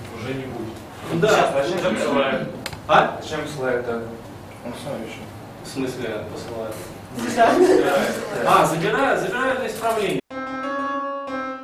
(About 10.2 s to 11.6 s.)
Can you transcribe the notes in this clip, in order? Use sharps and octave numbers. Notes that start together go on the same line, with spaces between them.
C4
C4
C#4
C#4
C4